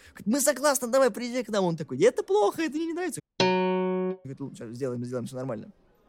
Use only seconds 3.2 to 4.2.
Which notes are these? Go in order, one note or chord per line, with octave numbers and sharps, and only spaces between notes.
F#3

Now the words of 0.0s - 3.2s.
Говорит, мы согласны, давай, приезжай к нам. Он такой, это плохо, это мне не нравится.